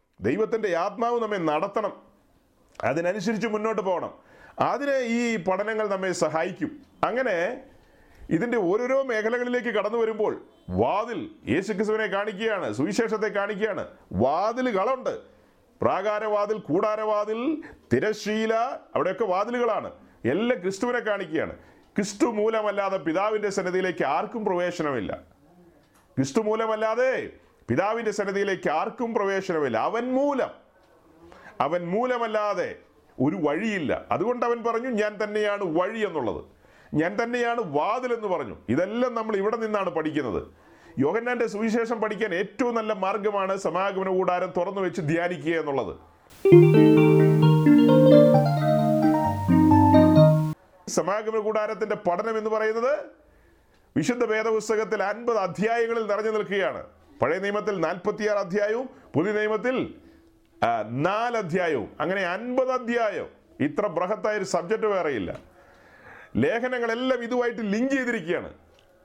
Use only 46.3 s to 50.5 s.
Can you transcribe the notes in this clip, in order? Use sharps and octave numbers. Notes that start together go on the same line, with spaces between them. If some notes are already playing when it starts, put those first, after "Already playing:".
G4
D#3 F4
G4
A3 D#4 A4
A4
D#3 G4
A3 D#4
D#3 A#4
A#3 D4
A#4
D#3 C5
C5
A#3 D4 D5
D3 G5
F5
A3 D#4 D#5
D#5
D3 D#5
A3 D#4 G5
A#5
G2 A#5
F3 C4 D#4
G2 A5
F3 C4 D#4 D#5
D#3 D#5